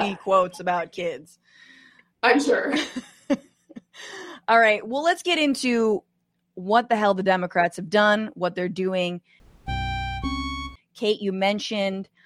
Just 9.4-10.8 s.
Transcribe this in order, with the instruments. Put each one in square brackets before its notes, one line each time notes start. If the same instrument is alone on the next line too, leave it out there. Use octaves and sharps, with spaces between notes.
[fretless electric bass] B1 F#2 [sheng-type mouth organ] G5
[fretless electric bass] C#2 C4 C#4 [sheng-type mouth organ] C#6